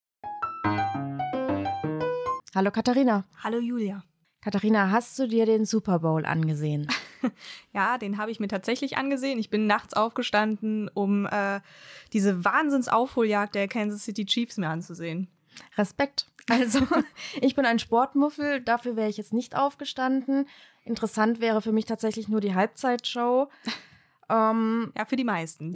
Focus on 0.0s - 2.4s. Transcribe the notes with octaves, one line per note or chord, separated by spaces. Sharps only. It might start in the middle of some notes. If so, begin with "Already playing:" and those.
G#5
E6
G#2
G5
C#3
F#5
C4
G2
G5
D#3
B4
C6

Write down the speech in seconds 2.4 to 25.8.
Hallo Katharina. Hallo Julia. Katharina, hast du dir den Super Bowl angesehen? ja, den habe ich mir tatsächlich angesehen. Ich bin nachts aufgestanden, um äh, diese Wahnsinnsaufholjagd der Kansas City Chiefs mir anzusehen. Respekt. Also, ich bin ein Sportmuffel, dafür wäre ich jetzt nicht aufgestanden. Interessant wäre für mich tatsächlich nur die Halbzeitshow. Ähm, ja, für die meisten.